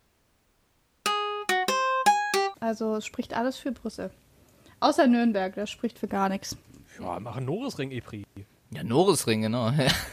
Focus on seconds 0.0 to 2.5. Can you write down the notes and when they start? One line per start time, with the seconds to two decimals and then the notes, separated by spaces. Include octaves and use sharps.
1.06 G#4
1.49 F#4
1.68 C5
2.06 G#5
2.34 G4